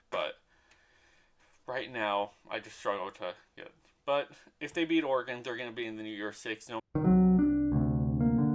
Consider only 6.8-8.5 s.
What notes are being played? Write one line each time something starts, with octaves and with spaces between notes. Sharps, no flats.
D#3
C2 C3 F#3
D4
D2 C3
A#3
D3